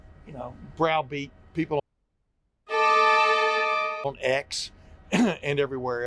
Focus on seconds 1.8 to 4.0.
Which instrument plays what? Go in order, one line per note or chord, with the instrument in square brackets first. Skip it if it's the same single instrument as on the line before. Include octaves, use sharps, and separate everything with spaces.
[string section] A4 [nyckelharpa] D#5 D6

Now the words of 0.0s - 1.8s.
you know, browbeat people